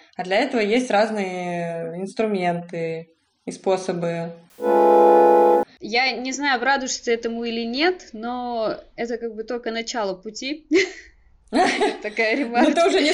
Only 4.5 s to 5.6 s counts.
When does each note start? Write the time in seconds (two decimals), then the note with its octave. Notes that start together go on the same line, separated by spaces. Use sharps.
4.61 G#3 A3 C#4 F4 A4 B4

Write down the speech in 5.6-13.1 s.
Я не знаю, обрадуешься этому или нет, но это как бы только начало пути. Такая ремарка. Но ты уже не